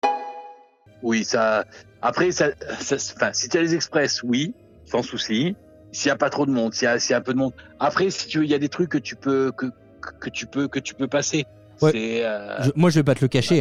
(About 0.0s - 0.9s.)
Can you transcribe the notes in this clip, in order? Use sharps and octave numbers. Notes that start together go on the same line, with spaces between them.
B4 G#5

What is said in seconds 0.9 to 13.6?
oui. Ça. Après, ça, ça- enfin, si tu as les express, oui, sans souci. S'il y a pas trop de monde, s'il y y a un peu de monde. Après, si tu il y a des trucs que tu peux, que, que tu peux, que tu peux passer. Ouais. Euh, Je- moi, je vais pas te le cacher.